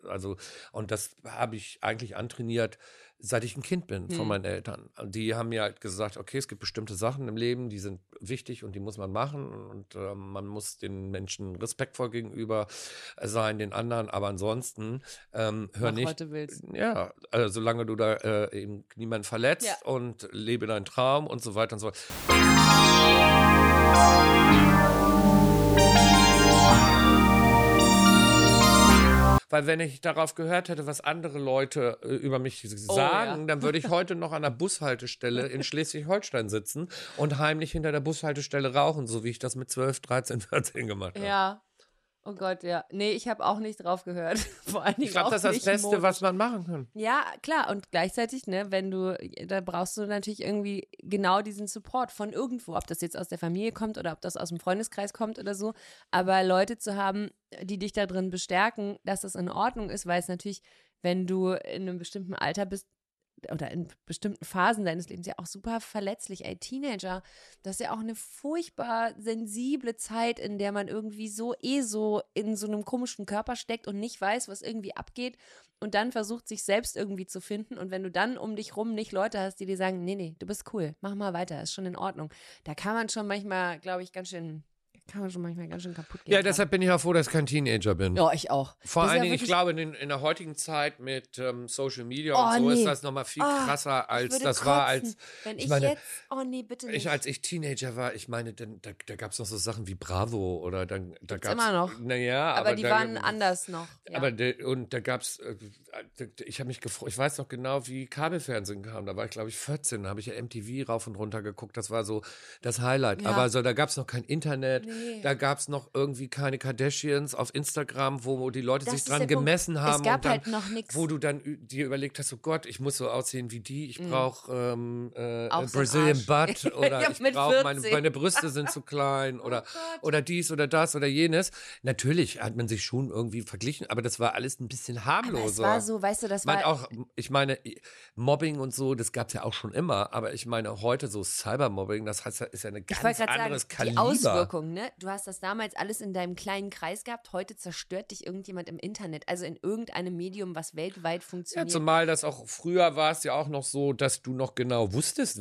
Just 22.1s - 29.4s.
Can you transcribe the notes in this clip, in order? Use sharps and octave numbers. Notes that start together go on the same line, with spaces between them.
D#2 D#3 G#3 C4 F4 C6 D#6
C6 D#6
A#5 D6
G#5 C6
G5 A#5
F5 G#5
G#1 G#2 D#3 G3 D4
G5 A#5
F5 G#5
G#5 C6
G#5 C6
G5 A#5
C2 A#2 G3 A#3 D#4 A#5 D6
A#5 D6
A#5 D6
D6 F6
D6 F6
A#5 D6
C6 D#6
D6 F6
C2 C3 G3 C4 C6 D#6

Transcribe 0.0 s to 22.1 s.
Also, und das habe ich eigentlich antrainiert, seit ich ein Kind bin von meinen Eltern. Die haben mir halt gesagt, okay, es gibt bestimmte Sachen im Leben, die sind wichtig und die muss man machen. Und ähm, man muss den Menschen respektvoll gegenüber sein, den anderen. Aber ansonsten ähm, hör Mach, nicht. was du willst. Ja, also solange du da äh, eben niemanden verletzt Ja. und lebe deinen Traum und so weiter und so fort.